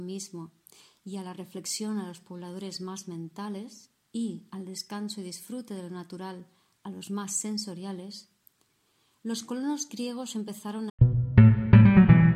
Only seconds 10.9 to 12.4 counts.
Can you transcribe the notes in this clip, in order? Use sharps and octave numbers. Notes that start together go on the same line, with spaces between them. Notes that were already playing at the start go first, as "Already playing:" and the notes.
B2
A2
A2 G3
G3
F#3
B2 E3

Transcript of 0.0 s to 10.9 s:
mismo y a la reflexión a los pobladores más mentales, y al descanso y disfrute de lo natural a los más sensoriales, los colonos griegos empezaron